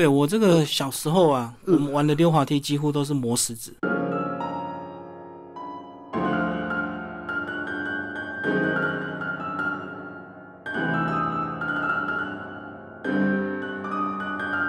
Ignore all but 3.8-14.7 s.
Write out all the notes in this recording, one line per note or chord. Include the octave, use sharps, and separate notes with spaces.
C#3 F3 A#3 C#4 F6
E6
A#5
B5
D2 D3 F3 C6
F#6
F6
F#6
F6
F6
F#6
G6
F#6
G6
F#2 D#3 G#3 C4 D#4 G6
F#6
F6
F#6
F#6
F6
E6
F6
G6
D2 C3 E3 F#6
E6
E6
D#6
E6
F6
F#6
F6
E6
F6
F6
F#6
G2 D3 G3 C4 G6
F#6
D6
D#6
F#6
G6
F6